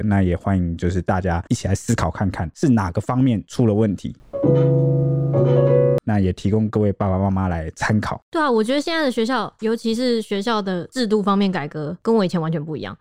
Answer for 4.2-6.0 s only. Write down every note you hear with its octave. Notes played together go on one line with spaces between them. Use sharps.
C#5
C#2 C#3 E3 B4
C#2 B2 C#5
B4
C#5
B4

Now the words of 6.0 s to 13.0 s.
那也提供。供各位爸爸妈妈来参考。对啊，我觉得现在的学校，尤其是学校的制度方面改革，跟我以前完全不一样。